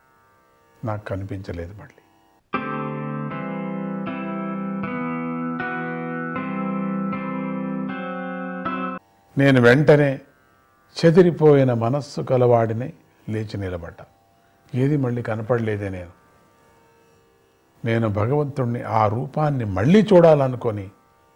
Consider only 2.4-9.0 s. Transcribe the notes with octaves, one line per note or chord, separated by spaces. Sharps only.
D3 A3 C4 G4
E3 G3 C4
E3 G3 C4 E4
E3 B3
E3 B3 F#4
E3 G3 C4
E3 G3 C4
F#3 C4
F#3 C4 E4